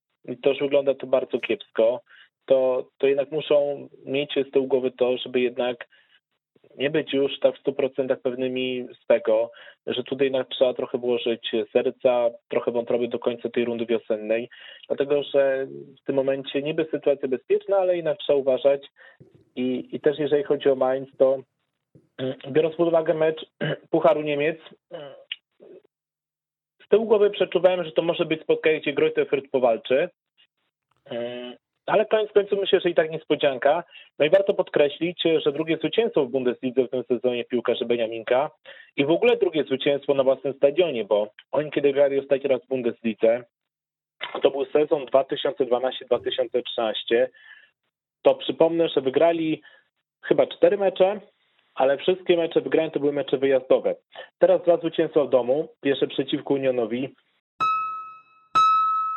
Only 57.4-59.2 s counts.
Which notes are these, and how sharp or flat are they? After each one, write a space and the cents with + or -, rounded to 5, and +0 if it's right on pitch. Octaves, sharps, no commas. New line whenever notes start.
E6 -35
E6 -30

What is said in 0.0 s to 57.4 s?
i to już wygląda to bardzo kiepsko, to, to jednak muszą mieć z tyłu głowy to, żeby jednak nie być już tak w 100% pewnymi z tego, że tutaj jednak trzeba trochę włożyć serca, trochę wątroby do końca tej rundy wiosennej, dlatego że w tym momencie niby sytuacja bezpieczna, ale jednak trzeba uważać. I, i też jeżeli chodzi o Mainz, to mm, biorąc pod uwagę mecz Pucharu Niemiec, mm, z tyłu głowy przeczuwałem, że to może być spotkanie, gdzie Greuther Fürth powalczy, mm, ale koniec końców myślę, że i tak niespodzianka. No i warto podkreślić, że drugie zwycięstwo w Bundeslidze w tym sezonie piłkarzy Beniaminka i w ogóle drugie zwycięstwo na własnym stadionie, bo oni kiedy grali ostatni raz w Bundeslidze, to był sezon 2012-2013, to przypomnę, że wygrali chyba cztery mecze, ale wszystkie mecze wygrane to były mecze wyjazdowe. Teraz dwa zwycięstwa w domu, pierwsze przeciwko Unionowi,